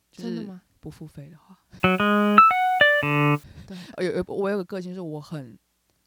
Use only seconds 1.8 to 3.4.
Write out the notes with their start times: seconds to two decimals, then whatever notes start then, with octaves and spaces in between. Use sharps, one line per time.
1.84 F#3
2.00 G#3
2.38 E6
2.51 F#5
2.81 D5
3.03 D3